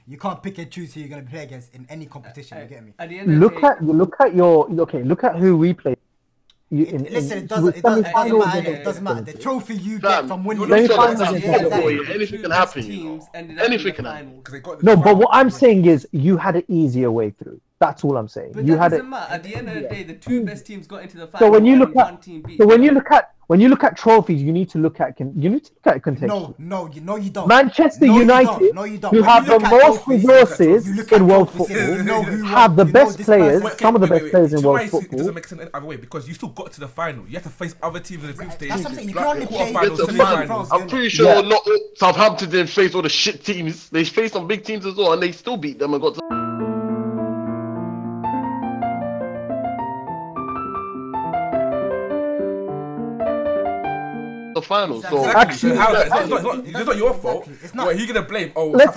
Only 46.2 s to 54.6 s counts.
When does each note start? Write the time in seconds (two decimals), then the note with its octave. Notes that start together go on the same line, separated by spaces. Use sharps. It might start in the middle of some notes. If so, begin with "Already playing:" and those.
Already playing: E4
46.30 A#2 E6
46.59 A3
46.88 A#2
47.17 E4
47.46 A#2
47.75 F3
48.04 A#2
48.24 A5
48.33 C4
48.43 A#5
48.62 A#2 G5
48.82 F5
48.91 F3
49.01 D5
49.20 A#2 C5
49.35 D5
49.49 C4 E5
49.64 F5
49.78 C3 A#5
50.07 E3 A5
50.36 C3 D6
50.48 D6
50.56 E6
50.65 G3
50.75 D6
50.94 C3
51.14 A5
51.24 E3
51.33 F5
51.52 C3 E5
51.72 D5
51.81 G3
51.91 C5
52.10 D4 D5
52.39 G3
52.68 D3
52.97 A#3
53.20 E5
53.26 D4 D5
53.45 D5
53.55 G3
53.65 F5
53.84 D3 G5
54.13 A#3